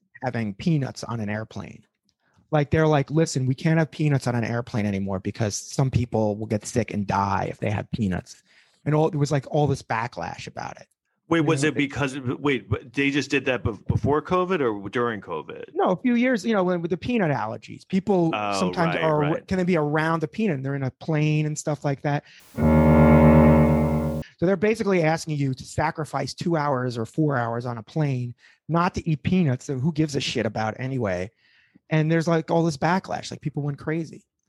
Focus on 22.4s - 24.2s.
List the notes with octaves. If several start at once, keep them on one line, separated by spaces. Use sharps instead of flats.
D#2 D3